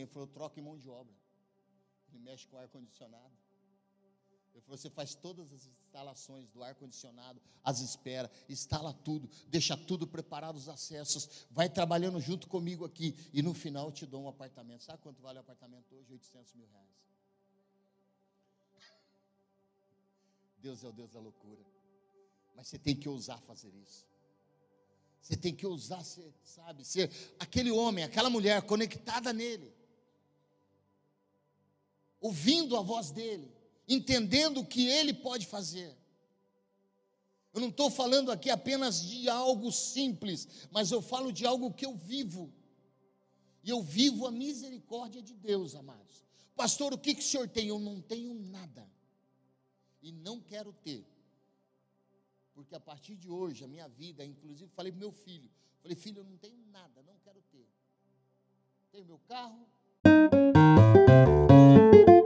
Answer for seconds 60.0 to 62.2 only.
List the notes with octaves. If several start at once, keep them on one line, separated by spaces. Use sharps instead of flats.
D#4
C#4
D#3
A2
G4
C3
D2
C#3
A3
G#4
F4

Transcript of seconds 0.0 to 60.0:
Ele falou, troca em mão de obra. Ele mexe com ar-condicionado. Você faz todas as instalações do ar-condicionado, as espera, instala tudo, deixa tudo preparado, os acessos, vai trabalhando junto comigo aqui, e no final eu te dou um apartamento. Sabe quanto vale o apartamento hoje? 800 mil reais. Deus é o Deus da loucura. Mas você tem que ousar fazer isso. Você tem que ousar ser, sabe, ser aquele homem, aquela mulher conectada nele, ouvindo a voz dele, entendendo o que ele pode fazer. Eu não estou falando aqui apenas de algo simples, mas eu falo de algo que eu vivo. E eu vivo a misericórdia de Deus, amados. Pastor, o que, que o senhor tem? Eu não tenho nada. E não quero ter porque a partir de hoje, a minha vida, inclusive falei para meu filho, falei, filho, eu não tenho nada, não quero ter. Tenho meu carro,